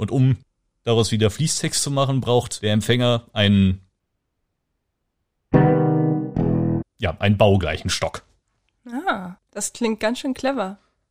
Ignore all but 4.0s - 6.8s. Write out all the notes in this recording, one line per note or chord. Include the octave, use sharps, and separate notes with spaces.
C3 D#3 G3 B3
E1 E2